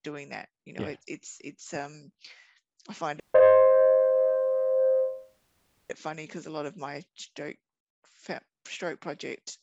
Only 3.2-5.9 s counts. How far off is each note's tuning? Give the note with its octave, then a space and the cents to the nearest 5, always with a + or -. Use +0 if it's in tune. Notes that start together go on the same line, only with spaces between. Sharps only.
C5 +0 D#5 +0